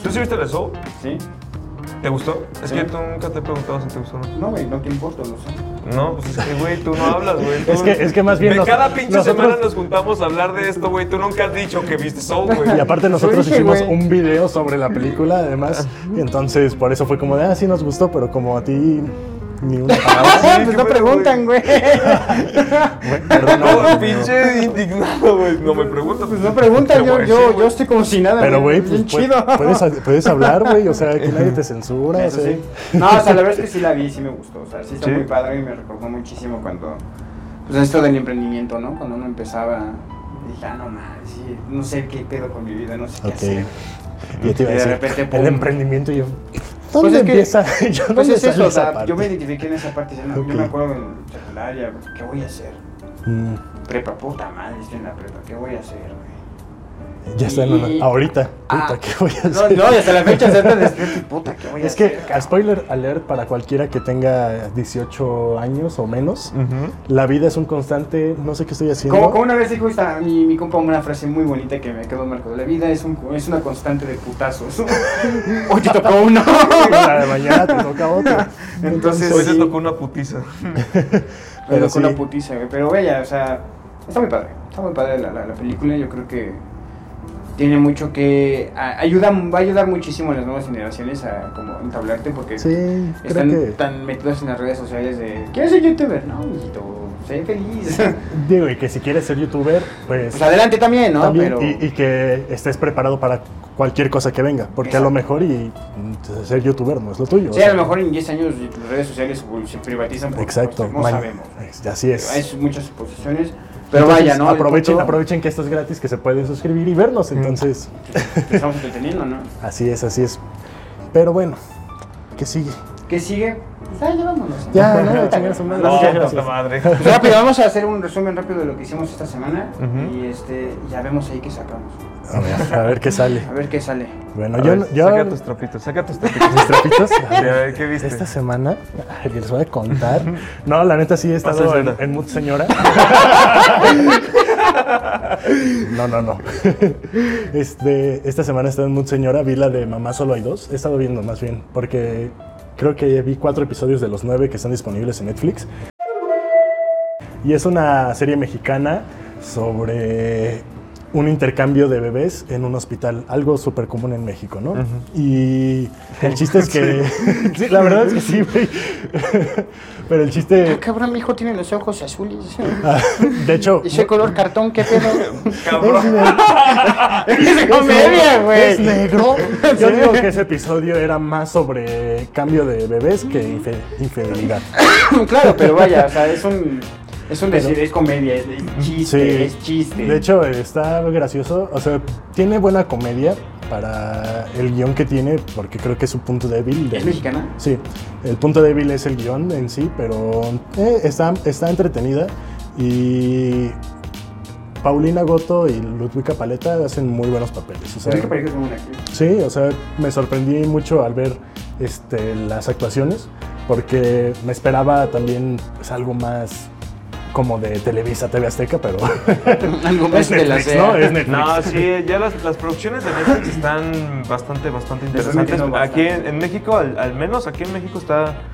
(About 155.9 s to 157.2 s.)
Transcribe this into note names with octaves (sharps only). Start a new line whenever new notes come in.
F5
A#4
G#4
F4
E5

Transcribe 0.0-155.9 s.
¿Tú sí viste la Soul? ¿Sí? ¿Te gustó? Es Sí. que tú nunca te he preguntado si te gustó o no. No, güey, no te importa, lo sé. No, pues es que, güey, tú no hablas, güey. Es que- es que más bien De nos- cada pinche nosotros- semana nos juntamos a hablar de esto, güey. Tú nunca has dicho que viste Soul, güey. Y aparte nosotros dije, hicimos un video sobre la película, además, y entonces por eso fue como de, ah, sí nos gustó, pero como a ti ni una palabra. Ah, sí, pues qué no preguntan, güey. Perdón, No, pinche indignado, güey. No me preguntas. Pues no preguntan, yo, yo, decir, yo estoy como si nada. Pero, güey, pues, chido. puedes, puedes hablar, güey, o sea, que nadie te censura. o sea. sí. No, o sea, la verdad es que sí la vi, sí me gustó. O sea, sí está ¿Sí? muy padre y me recordó muchísimo cuando. Pues esto del emprendimiento, ¿no? Cuando uno empezaba. Dije, ah, no mames, sí, no sé qué pedo con mi vida, no sé qué Ok. hacer. Y te iba a Y de decir, repente, el emprendimiento, y yo, ¿dónde es que- empieza? Yo, Pues ¿dónde es eso, esa sea, parte? yo me identifiqué en esa parte. Yo, me acuerdo en secundaria, ¿qué voy a hacer? Mm, Prepa, puta madre, estoy en la prepa, ¿qué voy a hacer? Ya está en Y- una- ahorita, Ah, puta, ¿qué voy a No, hacer? no, y hasta la fecha se y puta, ¿qué voy a es hacer? que, cabrón? spoiler alert para cualquiera que tenga 18 años o menos, la vida es un constante, no sé qué estoy haciendo. Como, como una vez dijo esta, mi, mi compa una frase muy bonita que me quedó marcada. La vida es, un, es una constante de putazos. Hoy te tocó uno. La de mañana te toca otro. Entonces, Hoy te tocó una putiza. Pero sí. una putiza. Pero vaya, o sea, está muy padre. Está muy padre la, la, la película. Yo creo que tiene mucho que. a- ayuda, va a ayudar muchísimo a las nuevas generaciones a como entablarte porque Sí, están que... tan metidos en las redes sociales de. ¿Quieres ser youtuber? No, mijito. Sé feliz. Digo, y que si quieres ser youtuber, pues... pues adelante también, ¿no? también, Pero. y, y que estés preparado para cualquier cosa que venga, porque a lo Exacto. mejor y mm, ser youtuber no es lo tuyo. o Sí, sea, a lo mejor en 10 años las redes sociales se privatizan por Exacto, supuesto, no sabemos. así es. Hay muchas suposiciones, pero Entonces, vaya, ¿no? Aprovechen, punto- aprovechen que esto es gratis, que se pueden suscribir y vernos, entonces... Te estamos entreteniendo, ¿no? así es, así es. Pero bueno, ¿qué sigue? ¿Qué sigue? Pues ya, ya vámonos. Ya, no, chingar su madre. No. Pues rápido, vamos a hacer un resumen rápido de lo que hicimos esta semana y este ya vemos ahí qué sacamos. A ver, a ver qué sale. A ver qué sale. Bueno, A yo, ver, yo Saca tus trapitos, saca tus trapitos. mis trapitos. a A ver, ¿qué viste? Esta semana, les voy a contar. No, la neta sí he estado Pasa en, escena. en mood señora. No, no, no. Este, esta semana he estado en mood señora, vi la de Mamá Solo hay dos. He estado viendo más bien, porque creo que vi cuatro episodios de los nueve que están disponibles en Netflix.